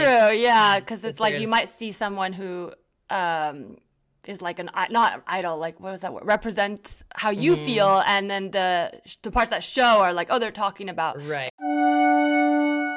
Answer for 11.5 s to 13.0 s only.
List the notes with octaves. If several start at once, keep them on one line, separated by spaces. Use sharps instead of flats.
D4 F#5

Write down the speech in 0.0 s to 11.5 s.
Yeah. Cause it's like you might see someone who, um, is like an not idol like what was that word? represents how you mm-hmm. feel and then the the parts that show are like oh they're talking about right.